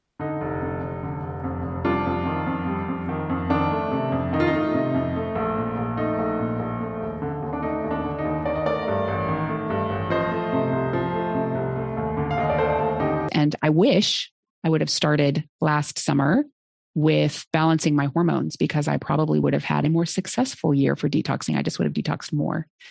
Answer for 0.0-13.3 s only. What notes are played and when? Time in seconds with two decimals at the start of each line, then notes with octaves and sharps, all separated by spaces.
0.19 D3 D#4
0.41 F1
0.61 F2
0.82 F1
1.03 D3
1.23 F1
1.44 F2
1.65 F1
1.85 G3 D4 F4
2.06 F2
2.26 D#3
2.47 F2
2.67 G3
2.88 F2
3.09 D#3
3.30 F2
3.50 D#3 D4
3.71 A3
3.91 C3
4.12 F2
4.33 D#3 D#4
4.40 F4
4.47 D#4
4.54 A3
4.74 C3
4.94 F2
5.16 A3
5.35 A#1
5.57 A#2
5.77 A#1
5.97 A3 D#4
6.19 A#1
6.39 A#2
6.59 A#1
6.80 A3
7.01 D#2
7.22 D3
7.42 D#2
7.53 D4
7.63 A3 D#4
7.84 D#2
7.91 D4
8.04 D3
8.18 D#4
8.25 D#2
8.46 D#3 D5
8.55 D#5
8.66 A3 A#4 D5
8.88 G2
9.08 A1
9.28 D#3
9.49 A3
9.70 G2
9.90 A1
10.10 F3 C5 D#5
10.32 A3
10.53 C3
10.72 C2
10.93 F3
11.14 A3
11.34 C3
11.55 C2
11.76 A3
11.97 D#2
12.17 D3
12.31 F5
12.38 D#2 D#5
12.50 D5
12.58 A3 A4 C5
12.79 D#2
12.99 D3 D#4 G4